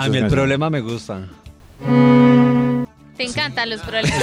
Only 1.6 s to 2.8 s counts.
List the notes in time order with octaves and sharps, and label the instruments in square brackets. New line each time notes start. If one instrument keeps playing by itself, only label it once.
[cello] C#3 B3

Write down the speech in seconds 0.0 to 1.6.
A mí el problema me gusta.